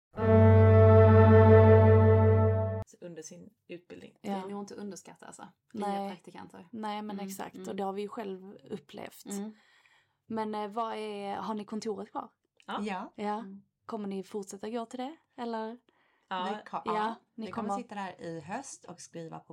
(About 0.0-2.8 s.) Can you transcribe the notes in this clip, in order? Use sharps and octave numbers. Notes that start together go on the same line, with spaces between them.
G2 A3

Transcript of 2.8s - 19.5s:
under sin utbildning. Det är Ja. nog inte underskatta alltså. Nej. Praktikanter. Nej men Mm, exakt mm. och det har vi ju själv upplevt. Mm. Men eh, vad är, har ni kontoret kvar? Ja. Ja. Kommer ni fortsätta gå till det? Eller? Ja, Vi, ja, ja, ni vi kommer kommer- sitta där i höst och skriva på